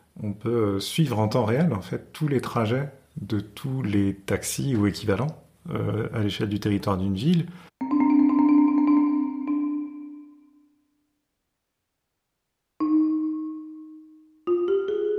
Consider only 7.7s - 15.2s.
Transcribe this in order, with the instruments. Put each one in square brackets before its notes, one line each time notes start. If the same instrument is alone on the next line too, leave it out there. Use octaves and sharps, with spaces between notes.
[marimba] C4
D4
C4
D4
C4
D4
C4
D4
C4
D4
C4
D4
C4
D4
D#4
F4
G4
G#4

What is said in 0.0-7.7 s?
on peut suivre en temps réel, en fait, tous les trajets de tous les taxis ou équivalents euh, à l'échelle du territoire d'une ville